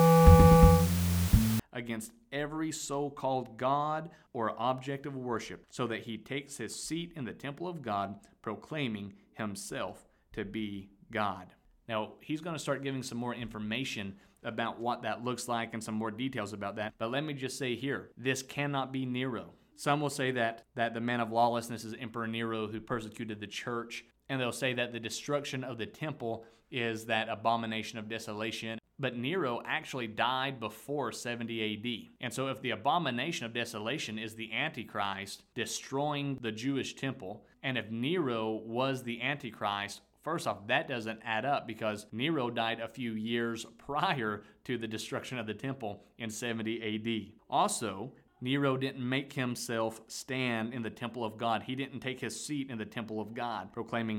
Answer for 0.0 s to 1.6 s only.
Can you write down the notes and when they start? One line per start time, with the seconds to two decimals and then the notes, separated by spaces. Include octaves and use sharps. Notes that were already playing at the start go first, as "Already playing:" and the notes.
Already playing: E3
0.27 F2
0.39 F2
0.51 F2
0.63 F2
1.33 A2